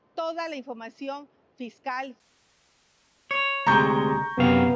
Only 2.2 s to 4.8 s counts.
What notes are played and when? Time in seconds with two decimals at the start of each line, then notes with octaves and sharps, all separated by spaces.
3.31 C#5
3.67 D2 C3 G#3 A#5 C#6 G6
4.38 F#2 C3 B3 F5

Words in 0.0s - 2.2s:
toda la información fiscal,